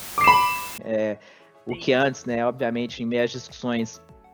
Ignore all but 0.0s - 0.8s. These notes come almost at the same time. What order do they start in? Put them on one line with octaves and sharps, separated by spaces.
D6 C7 E7 B5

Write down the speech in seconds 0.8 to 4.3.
É, o que antes, né, obviamente, em meias discussões,